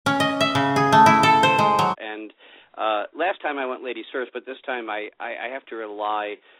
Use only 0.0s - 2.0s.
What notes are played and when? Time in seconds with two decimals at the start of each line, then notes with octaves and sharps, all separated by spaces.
0.06 C#4
0.20 D#5
0.41 E5
0.55 C#3
0.76 G#4
0.92 A3
1.06 E4
1.23 A4
1.43 C5
1.59 G#3
1.79 F#3